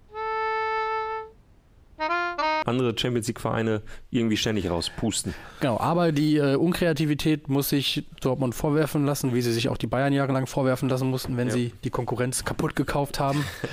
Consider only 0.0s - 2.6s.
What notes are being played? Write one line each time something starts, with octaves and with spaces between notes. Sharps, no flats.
A4
D#4
F4
D4
D#4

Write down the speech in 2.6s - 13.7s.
andere Champions League-Vereine irgendwie ständig rauspusten. Genau, aber die äh, Unkreativität muss sich Dortmund vorwerfen lassen, wie sie sich auch die Bayern jahrelang vorwerfen lassen mussten, wenn ja. sie die Konkurrenz kaputt gekauft haben.